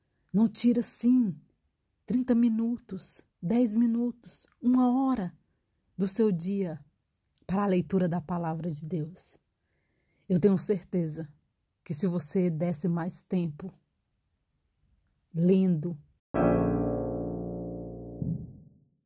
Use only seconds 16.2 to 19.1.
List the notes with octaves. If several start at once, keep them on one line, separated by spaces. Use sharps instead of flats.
A#1 D3 C#4 E5 G5 G#5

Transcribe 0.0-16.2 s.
Não tira, sim, 30 minutos, 10 minutos, uma hora do seu dia para a leitura da palavra de Deus. Eu tenho certeza que se você desse mais tempo lendo,